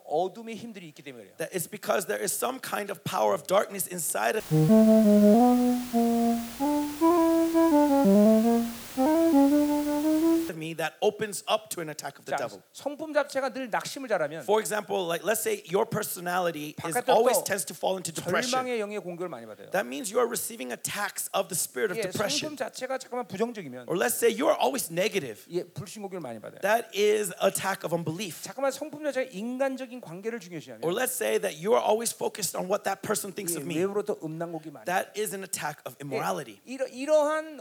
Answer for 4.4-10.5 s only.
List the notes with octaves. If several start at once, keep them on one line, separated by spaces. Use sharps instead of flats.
D#3
A3
A3
G#3
G#3
A#3
B3
B3
A#3
C#4
D4
E4
F4
E4
E4
D4
C#4
G3
G#3
A3
A#3
C4
D#4
E4
C#4
D4
D4
D4
D#4
E4